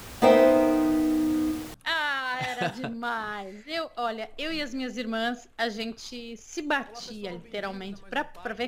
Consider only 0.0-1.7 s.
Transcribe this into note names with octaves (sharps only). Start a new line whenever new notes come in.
B3 D#4 A#4 C5 E5 G5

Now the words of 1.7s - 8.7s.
Ah, era demais. Eu, olha, eu e as minhas irmãs, a gente se batia literalmente pra, pra ver